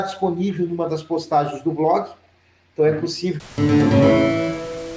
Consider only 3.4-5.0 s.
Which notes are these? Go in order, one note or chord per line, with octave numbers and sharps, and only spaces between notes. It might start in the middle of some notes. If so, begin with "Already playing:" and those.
D3
D3
F2
C#3
E3